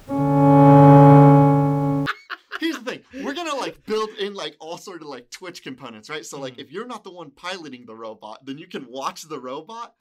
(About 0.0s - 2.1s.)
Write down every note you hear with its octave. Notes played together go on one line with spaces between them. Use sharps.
D3 C#4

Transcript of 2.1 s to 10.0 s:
Here's the thing. We're gonna like build in like all sort of like Twitch components, right? So like Mhm. if you're not the one piloting the robot, then you can watch the robot.